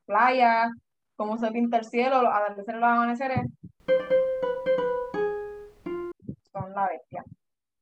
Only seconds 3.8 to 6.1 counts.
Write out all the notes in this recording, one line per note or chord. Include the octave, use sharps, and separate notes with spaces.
C5
D5
C5
B4
C5
B4
G#4
F4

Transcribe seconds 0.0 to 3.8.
playas, cómo se pinta el cielo, los atardeceres, los amaneceres,